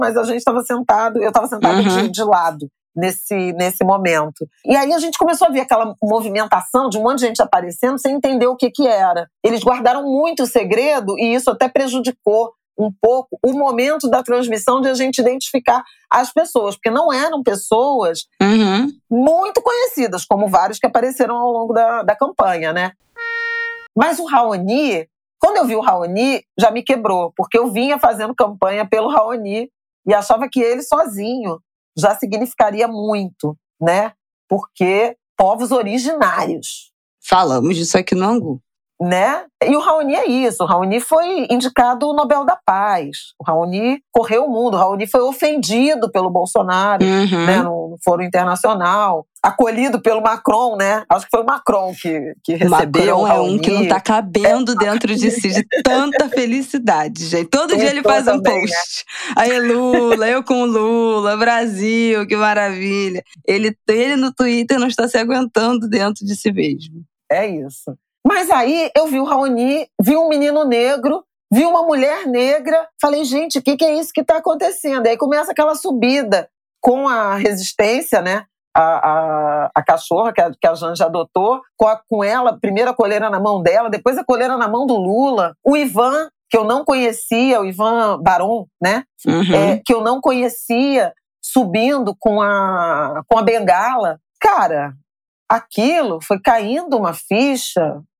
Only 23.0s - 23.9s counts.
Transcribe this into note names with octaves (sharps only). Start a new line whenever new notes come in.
A#4